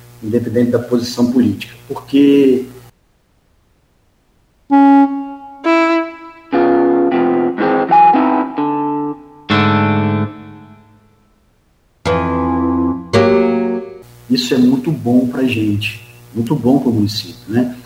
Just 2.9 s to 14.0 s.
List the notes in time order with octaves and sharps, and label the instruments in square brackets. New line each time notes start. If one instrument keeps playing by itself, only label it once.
[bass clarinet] C#4
[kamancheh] E4
[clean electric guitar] C#3 B3 F4
C3 F3 B3
G#2 D#3 E3 G#3 C4
E3 F#3 F5 G#5
B3 C4 D#4 E4
D3
G#2 D3 A3 D4
[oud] F2 E3
F#3 A#3 G4